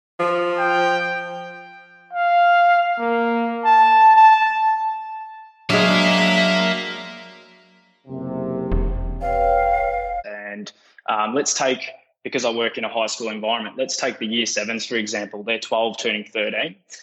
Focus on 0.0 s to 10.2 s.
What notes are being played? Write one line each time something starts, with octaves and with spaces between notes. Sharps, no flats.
F3
G5
F5
A#3
A5
A5
F#3 G#3 A#3 D4 E5 F5
F#1 C3
E1
B4 C#5 F5 G5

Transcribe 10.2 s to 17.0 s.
And um, let's take because I work in a high school environment. Let's take the year sevens for example. They're 12 turning 13.